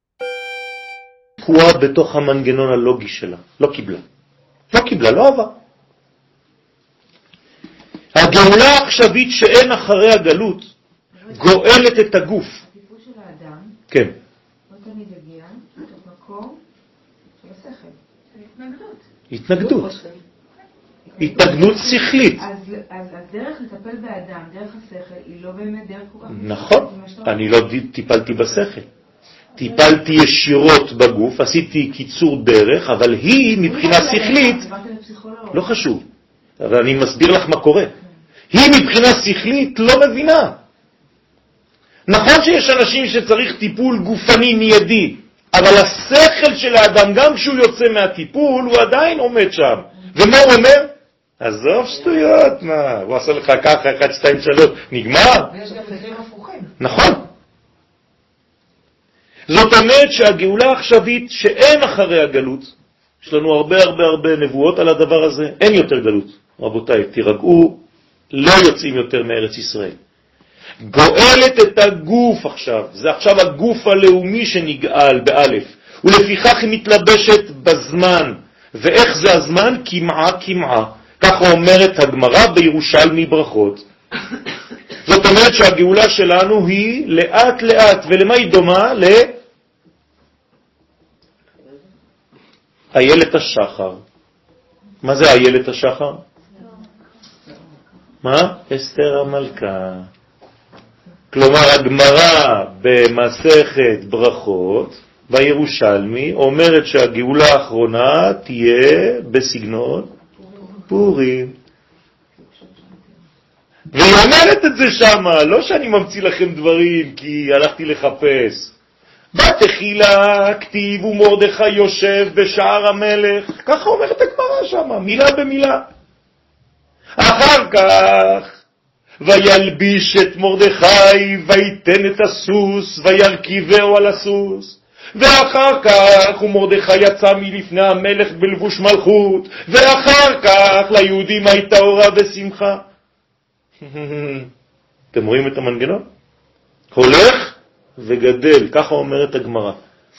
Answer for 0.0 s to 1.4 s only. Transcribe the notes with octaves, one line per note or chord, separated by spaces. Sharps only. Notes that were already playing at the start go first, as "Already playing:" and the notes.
B4 G5